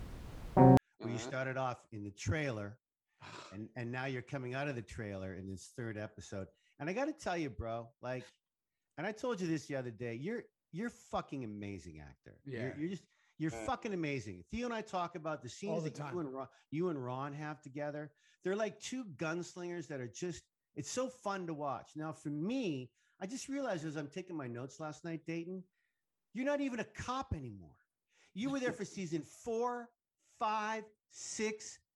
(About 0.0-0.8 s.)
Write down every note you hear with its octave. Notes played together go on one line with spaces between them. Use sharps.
C3 F#3